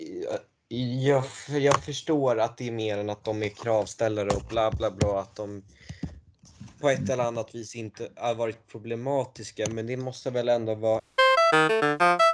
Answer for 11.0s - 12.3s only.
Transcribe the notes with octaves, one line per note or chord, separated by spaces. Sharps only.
C5
E5
D#3
A3
D3
F3
E5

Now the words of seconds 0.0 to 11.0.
jag, jag, förstår att det är mer än att de är kravställare och bla bla bla. Att de på ett eller annat vis inte har varit problematiska men det måste väl ändå vara